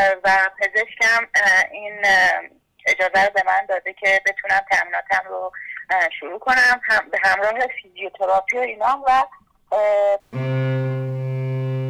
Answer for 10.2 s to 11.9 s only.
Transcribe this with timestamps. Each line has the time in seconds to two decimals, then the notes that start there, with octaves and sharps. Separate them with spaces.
10.33 C3
11.10 C3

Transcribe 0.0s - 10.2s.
و پزشکم این اجازه رو به من داده که بتونم تمریناتم رو شروع کنم به همراه فیزیوتراپی و اینا و